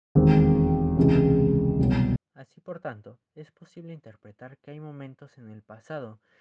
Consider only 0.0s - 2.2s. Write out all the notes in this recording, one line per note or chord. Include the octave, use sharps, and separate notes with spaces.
E1 D#2 D#3 G#3 C4
C#2 C3 E3 G#3
C2 B2 F#3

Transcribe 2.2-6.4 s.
Así por tanto, es posible interpretar que hay momentos en el pasado